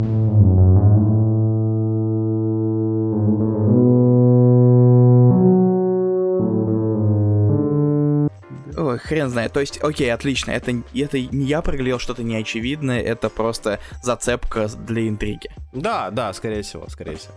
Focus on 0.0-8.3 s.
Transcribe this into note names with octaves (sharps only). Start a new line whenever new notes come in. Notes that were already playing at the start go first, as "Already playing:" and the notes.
Already playing: A2
G#2
F#2
F#2
G#2
A2
G#2
A2
A2
G#2
B2
F#3
A2
A2
G#2
D3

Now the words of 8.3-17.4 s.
Ой, хрен знает. То есть, окей, отлично. Это, это не я проглядел что-то неочевидное, это просто зацепка для интриги. Да, да, скорее всего, скорее всего.